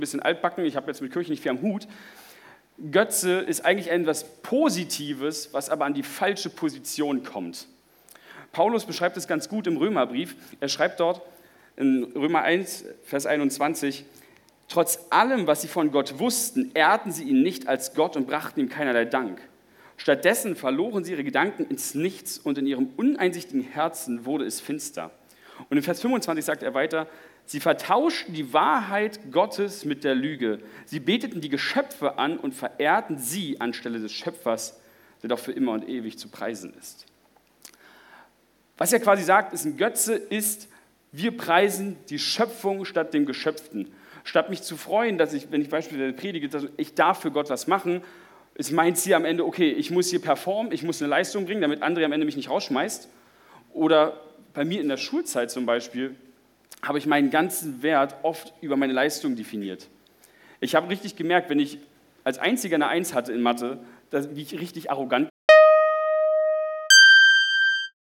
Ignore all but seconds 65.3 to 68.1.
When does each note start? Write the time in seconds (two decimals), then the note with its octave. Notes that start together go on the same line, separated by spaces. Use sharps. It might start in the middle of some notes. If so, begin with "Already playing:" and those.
65.49 D#5
66.90 G6